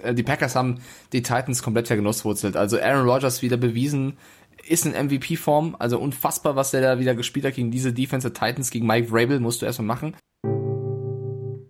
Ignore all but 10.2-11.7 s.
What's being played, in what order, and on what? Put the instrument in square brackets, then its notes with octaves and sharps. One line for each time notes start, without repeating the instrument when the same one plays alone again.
[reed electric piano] A2 C#3 G4